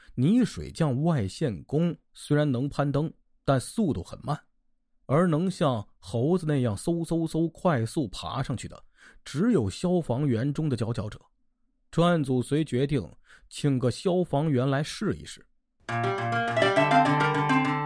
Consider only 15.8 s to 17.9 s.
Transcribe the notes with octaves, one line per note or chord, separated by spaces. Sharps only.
A#2
G3
A#2
A#3
A#2
E5
G3 D5
D3 E5
C4 F5
D3 D5
G3 A#4
D3
C4
D3